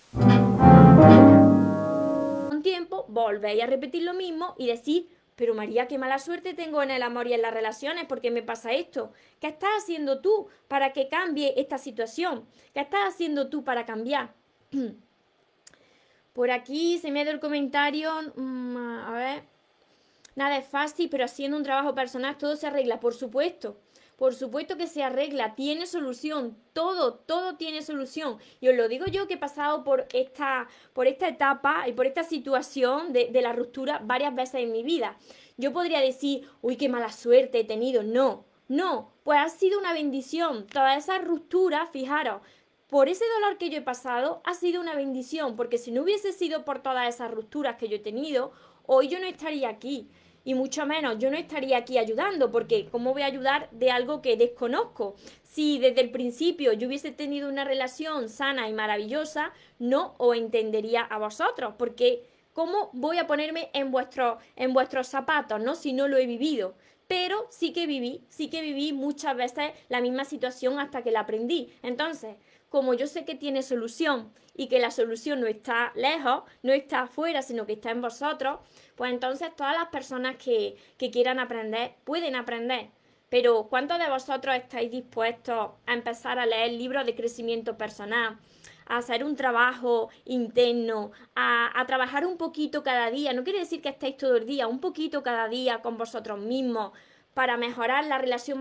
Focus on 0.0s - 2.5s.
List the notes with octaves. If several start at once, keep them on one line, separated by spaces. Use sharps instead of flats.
C2 A#2 G3 B3
E2 C#3 F3 A3 C4
G#2 D#3 G3 A#3 D#4
D#4
C#4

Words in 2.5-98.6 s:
un tiempo, volvéis a repetir lo mismo y decís, pero María, qué mala suerte tengo en el amor y en las relaciones, porque me pasa esto? ¿Qué estás haciendo tú para que cambie esta situación? ¿Qué estás haciendo tú para cambiar? Por aquí se me ha dado el comentario, mm, a ver, nada es fácil, pero haciendo un trabajo personal todo se arregla, por supuesto. Por supuesto que se arregla, tiene solución, todo, todo tiene solución. Y os lo digo yo que he pasado por esta, por esta etapa y por esta situación de, de la ruptura varias veces en mi vida. Yo podría decir, uy, qué mala suerte he tenido. No, no, pues ha sido una bendición. Toda esa ruptura, fijaros, por ese dolor que yo he pasado, ha sido una bendición, porque si no hubiese sido por todas esas rupturas que yo he tenido, hoy yo no estaría aquí y mucho menos yo no estaría aquí ayudando, porque ¿cómo voy a ayudar de algo que desconozco? Si desde el principio yo hubiese tenido una relación sana y maravillosa, no os entendería a vosotros, porque ¿cómo voy a ponerme en, vuestro, en vuestros zapatos, ¿no? Si no lo he vivido. Pero sí que viví, sí que viví muchas veces la misma situación hasta que la aprendí. Entonces, como yo sé que tiene solución y que la solución no está lejos, no está afuera, sino que está en vosotros, pues entonces todas las personas que, quieran aprender pueden aprender. Pero ¿cuántos de vosotros estáis dispuestos a empezar a leer libros de crecimiento personal? a hacer un trabajo interno, a, a, trabajar un poquito cada día. No quiere decir que estéis todo el día, un poquito cada día con vosotros mismos, para mejorar la relación